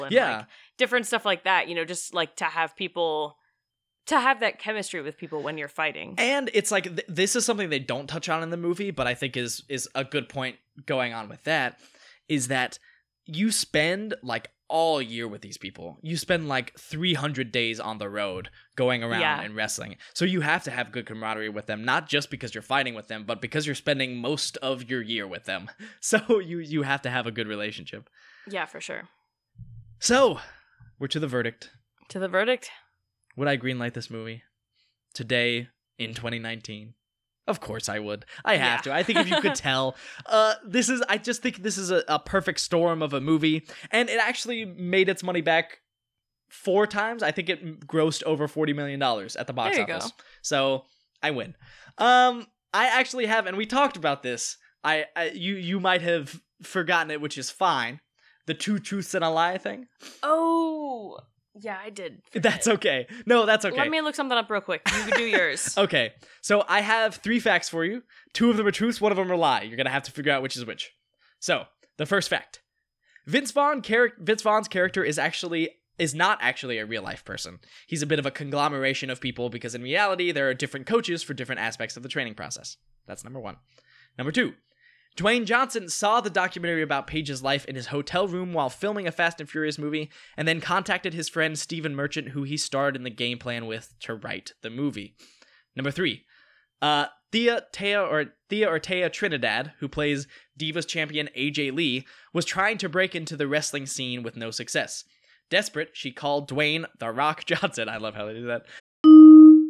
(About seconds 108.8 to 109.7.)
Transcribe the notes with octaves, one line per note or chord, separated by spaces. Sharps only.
D#4